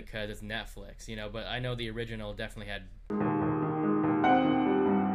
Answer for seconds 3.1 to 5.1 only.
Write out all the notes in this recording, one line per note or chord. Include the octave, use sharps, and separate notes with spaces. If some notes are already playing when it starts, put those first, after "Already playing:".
Already playing: D#2 D#3 G#3
D#2
D#2
D#3
G#3
D#2
C4 F#5
D#3
G3
G2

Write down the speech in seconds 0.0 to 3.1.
because it's Netflix, you know. But I know the original definitely had,